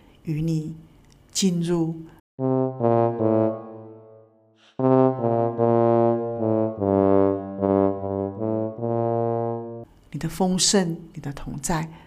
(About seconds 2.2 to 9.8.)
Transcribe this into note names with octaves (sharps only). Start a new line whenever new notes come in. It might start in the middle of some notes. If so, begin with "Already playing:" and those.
C3
A#2
A2
C3
A#2
A#2
A2
G2
G2
G2
A2
A#2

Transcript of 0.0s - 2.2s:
与你进入